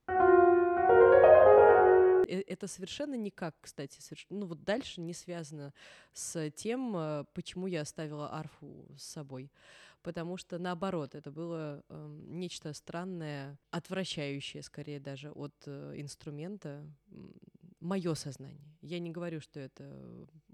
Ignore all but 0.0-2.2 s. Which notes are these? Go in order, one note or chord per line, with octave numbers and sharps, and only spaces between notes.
F#4
F4
F#4
A#4
C5
C#5
D#5
C5
G#4
A#4
F#4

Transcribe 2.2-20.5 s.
Это совершенно никак, кстати, соверш... ну вот дальше не связано с тем, э, почему я оставила арфу с собой. Потому что наоборот, это было э, нечто странное, отвращающее скорее даже от э, инструмента мое сознание. Я не говорю, что это